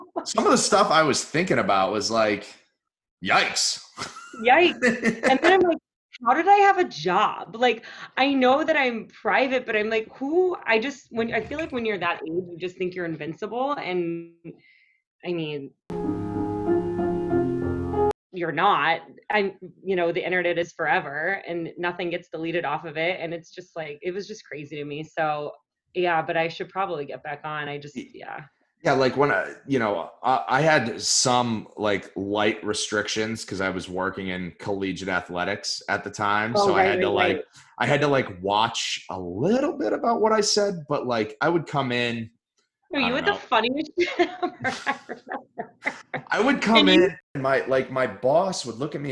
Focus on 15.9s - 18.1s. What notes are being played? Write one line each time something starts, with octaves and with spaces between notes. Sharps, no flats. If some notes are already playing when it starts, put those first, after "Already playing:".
Already playing: F3 G#4
G#2
G#2
F3 F4
F3 F4
C3 F4
F2
G#4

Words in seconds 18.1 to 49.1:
you're not. I'm, you know, the internet is forever and nothing gets deleted off of it. And it's just like, it was just crazy to me. So, yeah, but I should probably get back on. I just, yeah. Yeah, like when I, you know, I, I had some like light restrictions because I was working in collegiate athletics at the time, Oh, so I right, had to like, right. I had to like watch a little bit about what I said, but like I would come in, No, you don't the funniest shit ever. I would come And you- in, and my like my boss would look at me